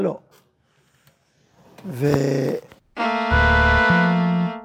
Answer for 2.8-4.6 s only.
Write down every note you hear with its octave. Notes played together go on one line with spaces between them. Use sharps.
A3 A#3
D1 B4
F3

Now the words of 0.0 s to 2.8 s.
לא. ו...